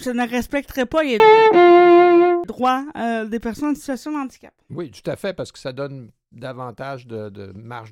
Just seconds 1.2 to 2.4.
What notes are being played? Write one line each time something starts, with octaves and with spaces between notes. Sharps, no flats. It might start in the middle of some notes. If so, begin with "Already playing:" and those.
Already playing: A4
F4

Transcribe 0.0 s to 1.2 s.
je ne respecterait pas les